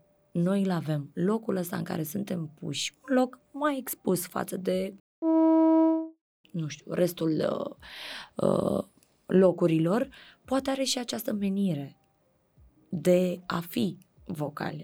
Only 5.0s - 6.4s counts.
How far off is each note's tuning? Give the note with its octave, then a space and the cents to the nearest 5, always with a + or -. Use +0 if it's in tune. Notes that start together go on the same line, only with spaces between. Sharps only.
E4 -40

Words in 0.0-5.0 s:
noi îl avem, locul ăsta în care suntem puși, un loc mai expus față de,